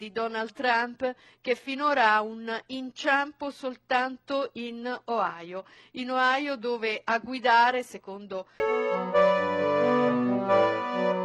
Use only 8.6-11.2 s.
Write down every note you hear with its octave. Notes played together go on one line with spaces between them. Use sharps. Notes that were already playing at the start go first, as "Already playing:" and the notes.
Already playing: A4 C#5
B3
F#3
F#3 B4 D5
G2
D3
B3
B2
G3
A2 B4 D5
B3
F#3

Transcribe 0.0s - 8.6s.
di Donald Trump che finora ha un inciampo soltanto in Ohio, in Ohio dove a guidare, secondo,